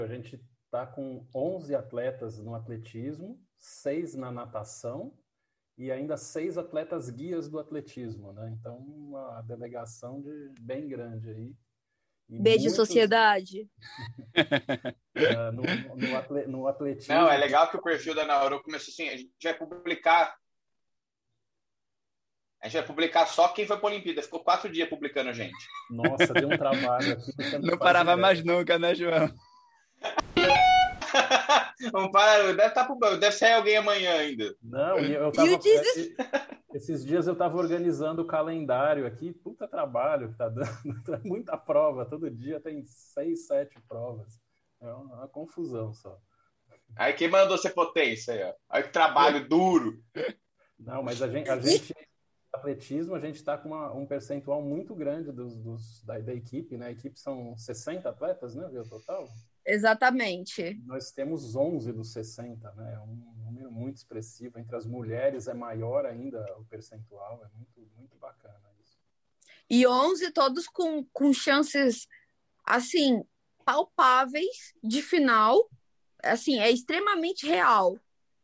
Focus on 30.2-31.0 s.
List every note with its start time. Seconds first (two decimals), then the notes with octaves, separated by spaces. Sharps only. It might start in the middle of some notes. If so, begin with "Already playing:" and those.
30.37 F4
30.44 C#5
30.50 G#5
30.56 F#5